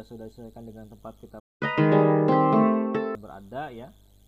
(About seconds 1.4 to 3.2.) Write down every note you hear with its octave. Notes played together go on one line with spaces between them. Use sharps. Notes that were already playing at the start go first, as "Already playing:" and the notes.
B4 D#5 A#5
D#3 G#3
G3 G#4
C4 G4
A3
A4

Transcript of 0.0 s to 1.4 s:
sudah disesuaikan dengan tempat kita